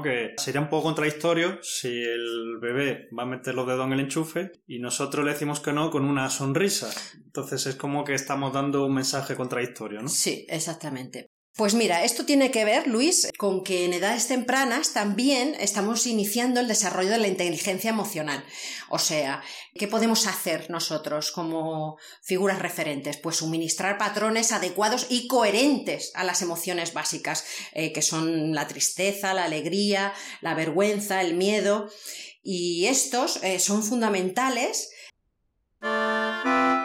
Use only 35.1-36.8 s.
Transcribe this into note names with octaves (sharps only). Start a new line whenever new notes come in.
A3 F4 D5
C4 F4 B4 E5 D6